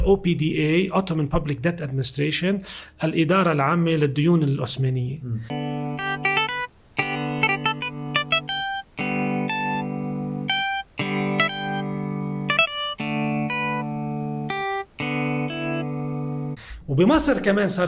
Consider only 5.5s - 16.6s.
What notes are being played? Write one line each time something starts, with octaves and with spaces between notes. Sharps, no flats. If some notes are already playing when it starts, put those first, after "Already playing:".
Already playing: D3 B3
G4
G4
A4
B4
D3 B3 G4
A4
G4
A4
B4
D5
E5
G5
D3 G3 B3
A5
G5
D3 G3 B3
E5
G5
D5
E5
D5
D3 A3
B4
G4
D3 B3
E4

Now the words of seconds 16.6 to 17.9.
وبمصر كمان صار